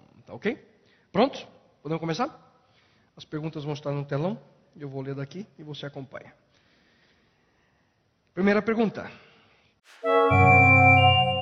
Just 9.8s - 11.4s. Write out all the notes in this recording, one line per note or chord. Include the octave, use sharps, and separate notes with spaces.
C#4 A#4 E5
G2 C3 F#3 F#5 D7
C4
C5 F7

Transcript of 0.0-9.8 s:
Tá ok? Pronto? Podemos começar? As perguntas vão estar no telão. Eu vou ler daqui e você acompanha. Primeira pergunta: